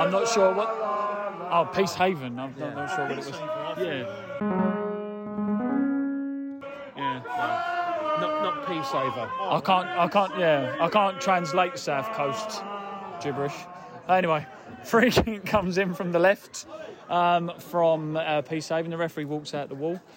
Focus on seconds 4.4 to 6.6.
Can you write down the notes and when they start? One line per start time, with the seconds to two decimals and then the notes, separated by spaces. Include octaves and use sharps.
4.41 G#3
4.51 F#3
4.59 G#3
5.26 G#3
5.38 G#3
5.48 G#3
5.60 B3
5.69 C#4